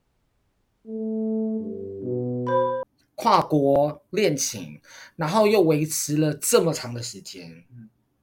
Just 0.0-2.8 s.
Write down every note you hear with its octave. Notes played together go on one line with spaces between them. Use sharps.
A3
G2
B2
C5 B5